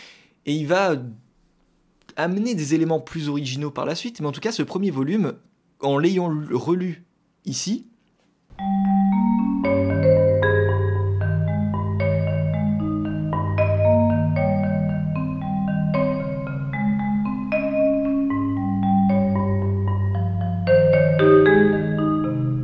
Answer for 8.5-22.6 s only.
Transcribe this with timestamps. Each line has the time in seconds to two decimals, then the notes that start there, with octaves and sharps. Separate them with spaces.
8.59 G3
8.85 G3
9.12 A#3
9.39 C#4
9.64 G2 C#5
9.90 D#3
10.03 C5
10.17 G2
10.43 G2 G#4
10.69 G2
10.96 G2
11.22 D#3
11.48 G#3
11.74 G2
12.00 D#3 C#5
12.27 D#3
12.54 G#3
12.80 D#4
13.05 D#3
13.32 G2
13.58 G2 D#5
13.85 A#3
14.10 D#3
14.36 G3 C#5
14.63 D#3
14.90 D#3
15.16 C4
15.41 G3
15.68 D#3
15.94 C4 C#5
16.20 C#3
16.47 C#3
16.73 G#3
17.00 G#3
17.25 C4
17.52 C#4 D#5
17.79 C#4
18.05 C#4
18.30 G#2
18.57 G3
18.83 G3
19.09 G2 C#5
19.36 G2
19.62 G2
19.88 G2
20.15 F3
20.41 F3
20.67 D#3 C5
20.93 D#3 C#5
21.19 D#4 G4
21.46 G#3 G#4
21.73 D#3
21.99 D#4
22.24 C3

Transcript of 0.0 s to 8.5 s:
Et il va amener des éléments plus originaux par la suite, mais en tout cas, ce premier volume, en l'ayant relu ici,